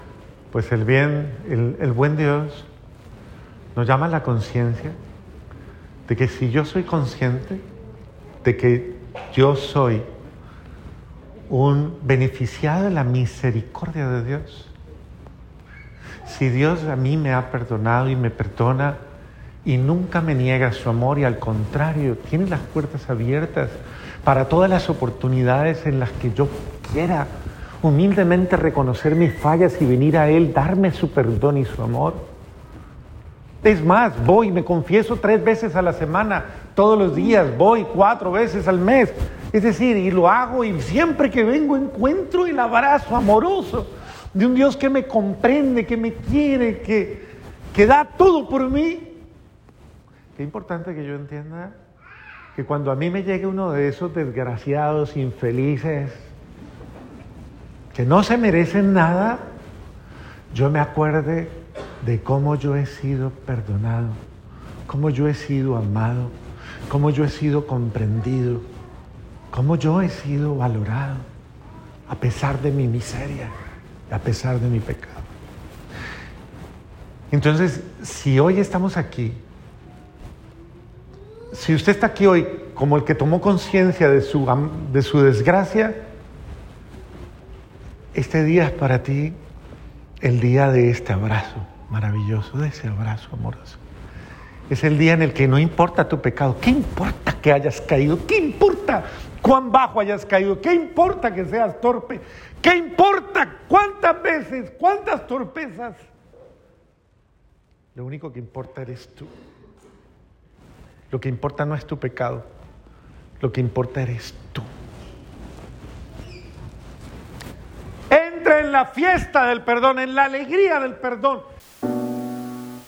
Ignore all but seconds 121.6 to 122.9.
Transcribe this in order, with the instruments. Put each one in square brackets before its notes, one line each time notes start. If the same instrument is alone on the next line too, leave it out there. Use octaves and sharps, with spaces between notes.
[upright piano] B2 A#3 D4 F#4